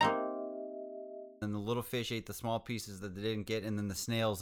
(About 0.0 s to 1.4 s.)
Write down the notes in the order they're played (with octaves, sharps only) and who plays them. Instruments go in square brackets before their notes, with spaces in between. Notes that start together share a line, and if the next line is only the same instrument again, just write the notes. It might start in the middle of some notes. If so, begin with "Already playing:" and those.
[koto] A#3 C4 D#4 [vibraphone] G4 D#5 E5 [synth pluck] A#5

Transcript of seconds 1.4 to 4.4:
then the little fish ate the small pieces that they didn't get, and then the snails